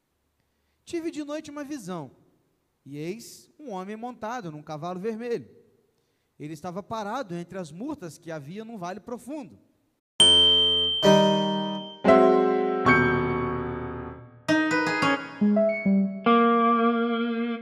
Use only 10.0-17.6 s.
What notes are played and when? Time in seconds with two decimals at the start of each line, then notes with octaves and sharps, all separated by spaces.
10.20 F2 G7
11.03 D#3 G3 D#4
12.04 F#3 G#3 C4 F#4 C5 E5
12.85 D#1 B2 C#6 E6 G6 C#7
14.48 D#4
14.71 B4
14.86 G#4
15.02 C#4
15.41 G#3
15.56 E5
15.69 C#7
15.86 G3
16.26 A#3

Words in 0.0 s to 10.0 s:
Tive de noite uma visão, e eis um homem montado num cavalo vermelho. Ele estava parado entre as murtas que havia num vale profundo.